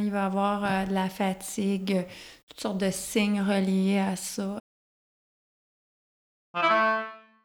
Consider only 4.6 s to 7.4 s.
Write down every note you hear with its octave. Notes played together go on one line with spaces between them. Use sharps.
F3
E4
A3